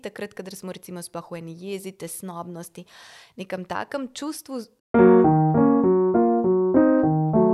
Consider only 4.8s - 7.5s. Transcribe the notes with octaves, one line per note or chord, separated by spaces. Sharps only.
F#3 A#3
D#3
A#3 C#4
F#3
A#3 F4
F#3
C4 D#4
D#3
F#3 A3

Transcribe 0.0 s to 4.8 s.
takrat, ko smo recimo v eni jezi, tesnobnosti, nekem takem čustvu,